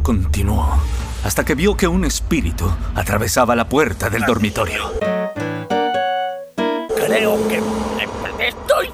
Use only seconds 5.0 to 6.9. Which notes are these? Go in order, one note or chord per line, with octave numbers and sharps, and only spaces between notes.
F#3 A3 D#5
A2 E3 D4
A#3 D4 D5 F#5
C#5
A#3 D4 E4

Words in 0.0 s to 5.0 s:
continuó hasta que vio que un espíritu atravesaba la puerta del dormitorio.